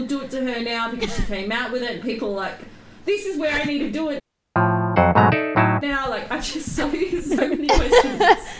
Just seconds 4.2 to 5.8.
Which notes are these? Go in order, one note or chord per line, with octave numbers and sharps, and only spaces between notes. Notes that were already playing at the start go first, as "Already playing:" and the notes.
A2 F3
F2 F#3 C5 F#5
G#2 B2 F#3 G#3 A3 A#5
D#4 A4 D5 E5
A2 F#3 D#4 E4 A5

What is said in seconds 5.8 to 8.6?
now. Like, I just so so many questions.